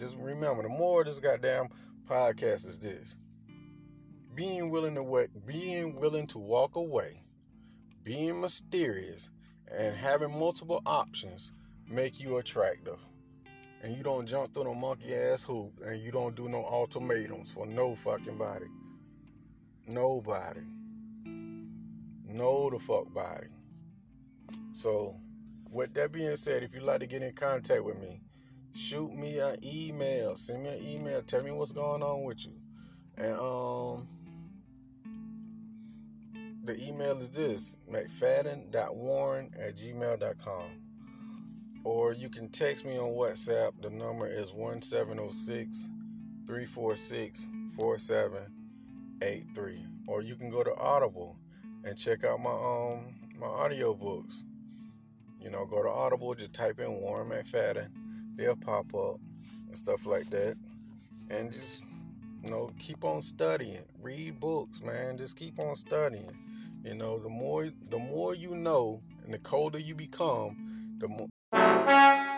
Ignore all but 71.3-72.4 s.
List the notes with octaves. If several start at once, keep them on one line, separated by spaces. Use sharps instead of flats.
C2 C3 F#3 A3
C#4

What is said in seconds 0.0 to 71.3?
Just remember, the more this goddamn podcast is this being willing to wait, being willing to walk away, being mysterious, and having multiple options make you attractive. And you don't jump through no monkey ass hoop, and you don't do no ultimatums for no fucking body. Nobody. No the fuck body. So, with that being said, if you'd like to get in contact with me, shoot me an email. Send me an email. Tell me what's going on with you. And um the email is this mcfadden.warren at gmail.com. Or you can text me on WhatsApp. The number is 1706 346 4783. Or you can go to Audible and check out my um my audiobooks. You know, go to Audible, just type in Warren McFadden. They'll pop up and stuff like that. And just you know, keep on studying. Read books, man. Just keep on studying. You know, the more the more you know and the colder you become, the more